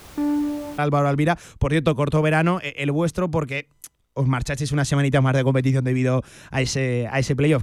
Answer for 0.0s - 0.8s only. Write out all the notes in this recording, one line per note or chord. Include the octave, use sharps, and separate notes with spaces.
D4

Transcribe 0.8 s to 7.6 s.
a Álvaro Alvira, por cierto, corto verano, eh, el vuestro, porque os marchasteis una semanita más de competición debido a ese, a ese playoff.